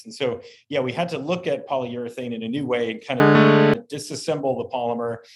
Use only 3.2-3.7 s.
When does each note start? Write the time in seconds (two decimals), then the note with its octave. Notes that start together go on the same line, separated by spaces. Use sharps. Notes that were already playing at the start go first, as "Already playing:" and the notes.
Already playing: D3 G#3
3.35 A3